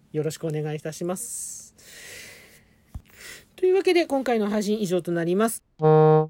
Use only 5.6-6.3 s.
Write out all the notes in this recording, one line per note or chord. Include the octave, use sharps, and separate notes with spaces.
D#3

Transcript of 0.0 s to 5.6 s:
よろしくお願いいたします。というわけで、今回の配信以上となります。